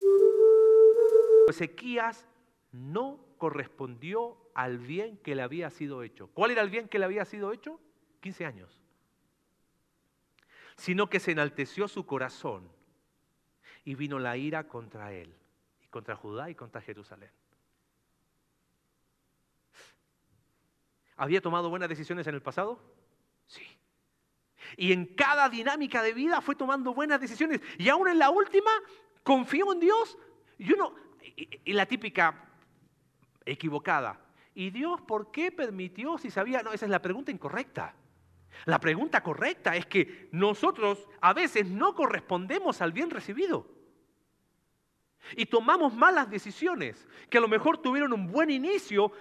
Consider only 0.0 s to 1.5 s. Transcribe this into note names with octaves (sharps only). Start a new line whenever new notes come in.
G4
A4
A4
A#4
A4
A4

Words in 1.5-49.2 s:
Ezequías no correspondió al bien que le había sido hecho. ¿Cuál era el bien que le había sido hecho? 15 años. sino que se enalteció su corazón y vino la ira contra él, y contra Judá y contra Jerusalén. ¿Había tomado buenas decisiones en el pasado? Sí. Y en cada dinámica de vida fue tomando buenas decisiones. Y aún en la última, confió en Dios. Y la típica equivocada. ¿Y Dios por qué permitió si sabía? No, esa es la pregunta incorrecta. La pregunta correcta es que nosotros a veces no correspondemos al bien recibido. Y tomamos malas decisiones, que a lo mejor tuvieron un buen inicio